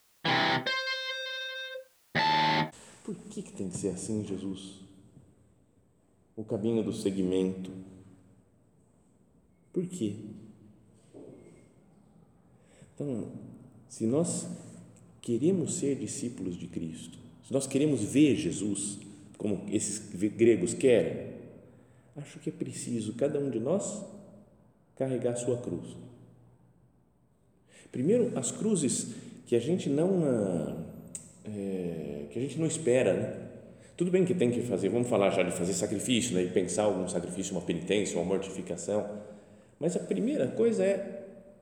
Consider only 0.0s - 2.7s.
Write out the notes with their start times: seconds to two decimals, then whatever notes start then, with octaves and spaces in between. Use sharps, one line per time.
0.25 C3 E3
0.67 C5
2.16 D#2 A5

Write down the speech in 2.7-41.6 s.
Por que, que tem que ser assim, Jesus? O caminho do seguimento. Por quê? Então, se nós queremos ser discípulos de Cristo, se nós queremos ver Jesus como esses gregos querem, acho que é preciso cada um de nós carregar a sua cruz. Primeiro, as cruzes que a gente não é, que a gente não espera, né? Tudo bem que tem que fazer, vamos falar já de fazer sacrifício, né? E pensar algum sacrifício, uma penitência, uma mortificação, mas a primeira coisa é